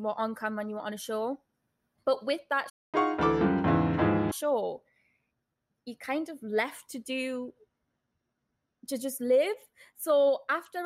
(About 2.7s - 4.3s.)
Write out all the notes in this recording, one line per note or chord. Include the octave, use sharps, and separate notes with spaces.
D#4 F4 G#4 F5 F#5 C#6
D2 E3 A4 D6
F#2 F3 G3
E2 G#2 C#3 E3
D#2 G#2 E3 F3 G#3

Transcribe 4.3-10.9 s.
show, you kind of left to do to just live. So after